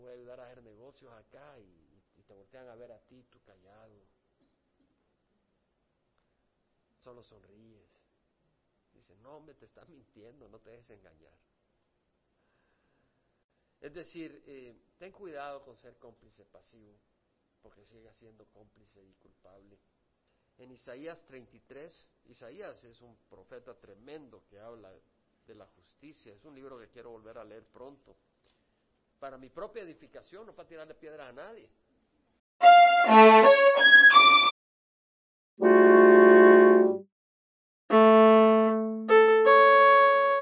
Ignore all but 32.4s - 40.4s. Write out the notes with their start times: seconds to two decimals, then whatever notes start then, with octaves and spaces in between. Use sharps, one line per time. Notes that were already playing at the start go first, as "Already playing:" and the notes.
32.63 F5
33.09 A3
33.46 C#5
33.78 G#6
34.13 D6
35.60 G#2 G3 A3 F4 F#4
37.91 A3
39.09 A4
39.45 C#5